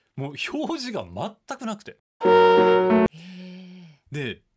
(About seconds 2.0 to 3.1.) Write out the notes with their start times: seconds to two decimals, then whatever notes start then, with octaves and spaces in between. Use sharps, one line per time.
2.24 F#3 A#4
2.57 F#3
2.90 A3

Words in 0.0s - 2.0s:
もう表示が全くなくて。